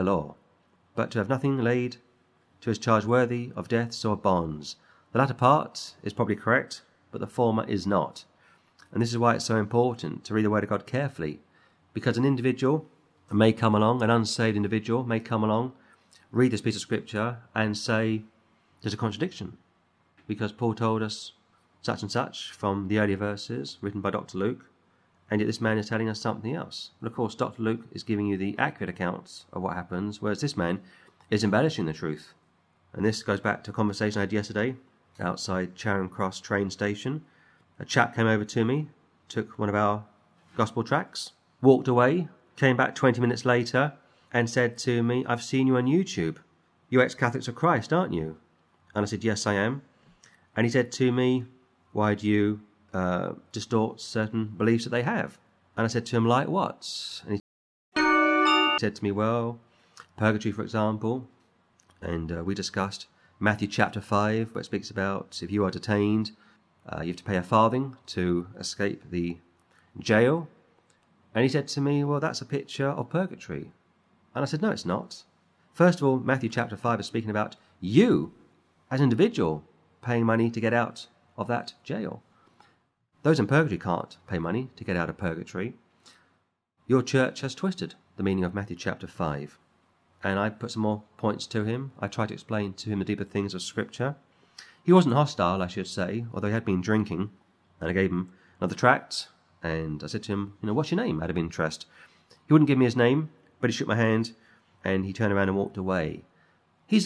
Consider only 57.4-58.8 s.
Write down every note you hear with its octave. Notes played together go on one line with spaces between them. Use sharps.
D#4 F#4 D5 F#6 C#7
A5 D#6 F7